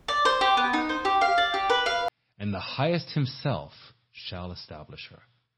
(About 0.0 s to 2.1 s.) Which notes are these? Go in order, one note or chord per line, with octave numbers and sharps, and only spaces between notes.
D5
C5
G4
B3
D#4
C5
G4
F5
D5
G4
B4
F5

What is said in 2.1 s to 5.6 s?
and the highest himself shall establish her.